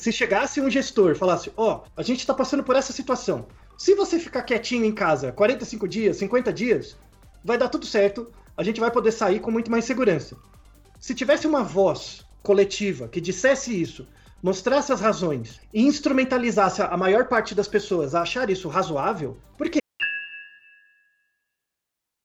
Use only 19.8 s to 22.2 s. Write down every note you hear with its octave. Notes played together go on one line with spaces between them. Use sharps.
G#6 A6 E7 F7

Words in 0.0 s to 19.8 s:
Se chegasse um gestor falasse: Ó, oh, a gente tá passando por essa situação. Se você ficar quietinho em casa 45 dias, 50 dias, vai dar tudo certo. A gente vai poder sair com muito mais segurança. Se tivesse uma voz coletiva que dissesse isso mostrasse as razões e instrumentalizasse a maior parte das pessoas a achar isso razoável, porque